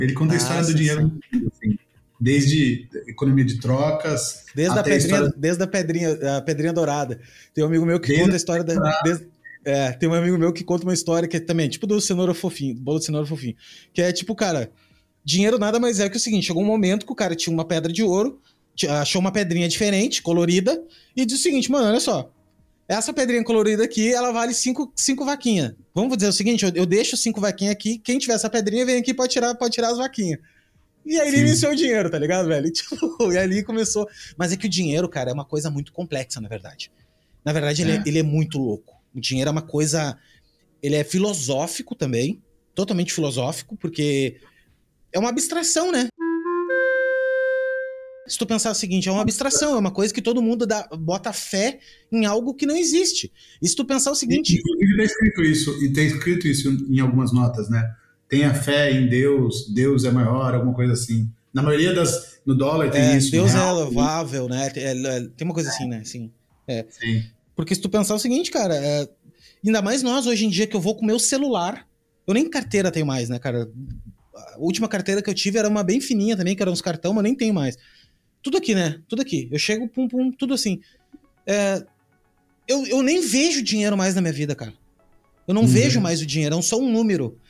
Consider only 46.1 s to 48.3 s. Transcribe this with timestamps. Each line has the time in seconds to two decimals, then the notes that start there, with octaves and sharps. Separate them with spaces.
46.20 E4
46.44 F4
46.70 C5